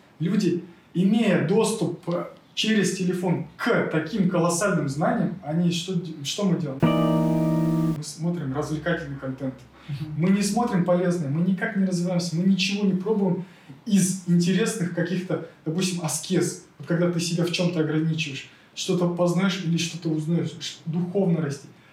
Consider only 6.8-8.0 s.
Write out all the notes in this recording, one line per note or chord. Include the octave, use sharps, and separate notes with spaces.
E3 A#3 D4 D#4 D5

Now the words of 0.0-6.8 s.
люди, имея доступ через телефон к таким колоссальным знаниям, они что, что мы делаем?